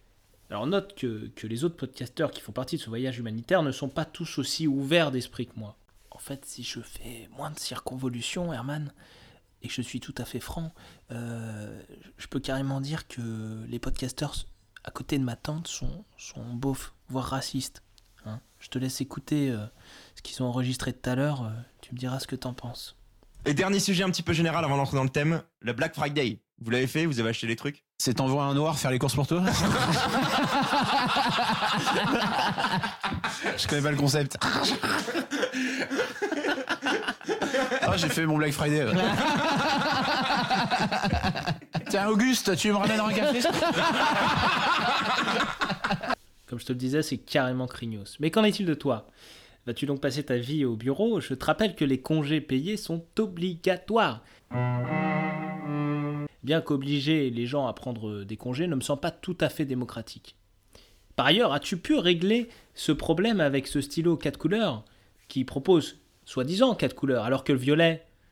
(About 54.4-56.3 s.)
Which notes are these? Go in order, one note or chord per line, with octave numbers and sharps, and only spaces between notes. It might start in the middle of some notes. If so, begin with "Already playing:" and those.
B2
D#3 F#3
D3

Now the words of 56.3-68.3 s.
bien qu'obliger les gens à prendre des congés ne me semble pas tout à fait démocratique. Par ailleurs, as-tu pu régler ce problème avec ce stylo 4 couleurs qui propose soi-disant 4 couleurs, alors que le violet